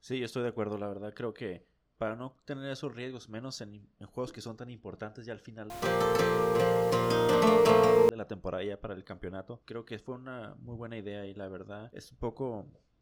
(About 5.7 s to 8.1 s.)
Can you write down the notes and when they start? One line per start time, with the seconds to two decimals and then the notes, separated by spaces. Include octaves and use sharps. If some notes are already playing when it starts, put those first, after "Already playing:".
Already playing: F4
5.82 A#2 F3 G4
6.00 A4
6.15 A#2 F3 G4 A4
6.55 A#2 F3
6.92 A#2 F3 F4
7.10 D#4
7.29 A#2 F3 D4
7.42 A3
7.47 A#3
7.65 A#2 F3 A3
7.83 A#3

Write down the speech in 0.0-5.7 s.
Sí, estoy de acuerdo, la verdad. Creo que para no tener esos riesgos, menos en, juegos que son tan importantes ya al final